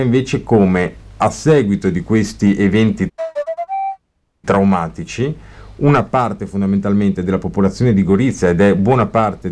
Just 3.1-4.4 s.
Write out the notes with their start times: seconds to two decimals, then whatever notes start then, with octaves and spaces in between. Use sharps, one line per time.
3.19 E5
3.36 D5
3.47 E5
3.58 F5
3.69 G5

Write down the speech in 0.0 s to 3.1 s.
invece come a seguito di questi eventi